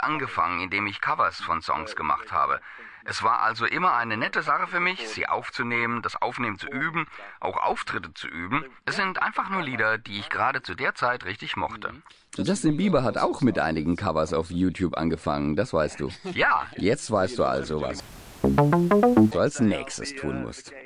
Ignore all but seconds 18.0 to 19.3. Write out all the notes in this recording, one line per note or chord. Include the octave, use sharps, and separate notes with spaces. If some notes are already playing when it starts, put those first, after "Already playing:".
C#2
D3
F3
G#3
B3
A2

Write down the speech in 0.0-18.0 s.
angefangen, indem ich Covers von Songs gemacht habe. Es war also immer eine nette Sache für mich, sie aufzunehmen, das Aufnehmen zu üben, auch Auftritte zu üben. Es sind einfach nur Lieder, die ich gerade zu der Zeit richtig mochte. Justin Bieber hat auch mit einigen Covers auf YouTube angefangen, das weißt du. Ja. Jetzt weißt du also, was